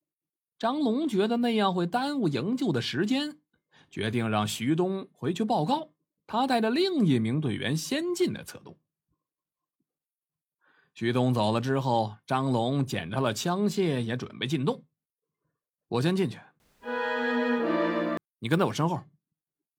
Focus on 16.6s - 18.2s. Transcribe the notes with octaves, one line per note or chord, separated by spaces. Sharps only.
B3 A#4 B4 D#5 G#5
F3 A#3 D#4 E4 D5